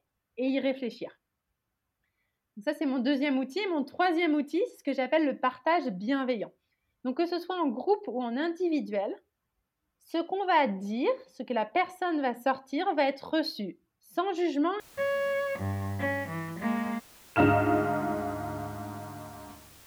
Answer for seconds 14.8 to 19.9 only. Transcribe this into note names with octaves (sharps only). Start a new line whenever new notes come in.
C#5
G2
C#4
E3
G#3 A#3
D2 G#2 D#4 F4 F6 E7